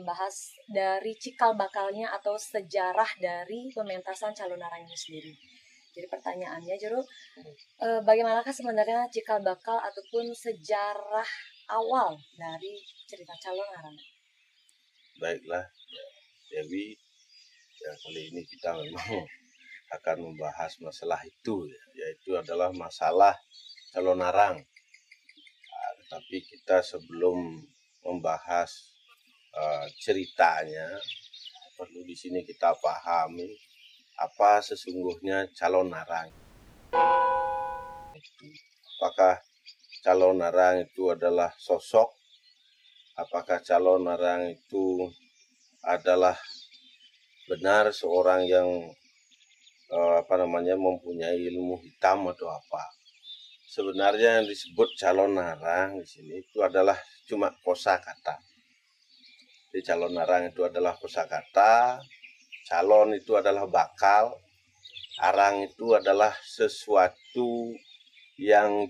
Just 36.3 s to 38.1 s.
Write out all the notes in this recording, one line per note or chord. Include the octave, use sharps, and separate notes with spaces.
B4 C5 G#5 B5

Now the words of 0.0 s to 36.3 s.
membahas dari cikal bakalnya atau sejarah dari pementasan calon arang ini sendiri. Jadi pertanyaannya, Jero, bagaimanakah sebenarnya cikal bakal ataupun sejarah awal dari cerita calon arang? Baiklah, Dewi, ya kali ini kita memang akan membahas masalah itu, ya, yaitu adalah masalah calon arang. Nah, tetapi kita sebelum membahas uh, ceritanya, perlu di sini kita pahami apa sesungguhnya calon arang